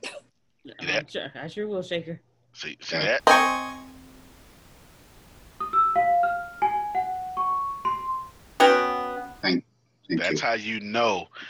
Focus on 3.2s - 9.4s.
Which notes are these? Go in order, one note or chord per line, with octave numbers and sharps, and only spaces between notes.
C4 D#5 G#5 C#6
D#6
E6
F5
F6
G#5
F#5
C#6
C6
B3 C#4 F#4 G5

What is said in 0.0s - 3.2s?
Yeah. I'm sure, I sure will, Shaker. See, see Yeah, that?